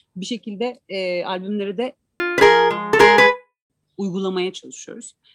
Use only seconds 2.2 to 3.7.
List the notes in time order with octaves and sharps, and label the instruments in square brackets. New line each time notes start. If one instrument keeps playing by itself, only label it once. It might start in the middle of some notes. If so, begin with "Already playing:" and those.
Already playing: [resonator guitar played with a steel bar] F4
B4
F3 G#4 A#4
G#3
A4
G#3 G#4 A#4
B4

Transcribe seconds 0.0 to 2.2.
bir şekilde e, albümlere de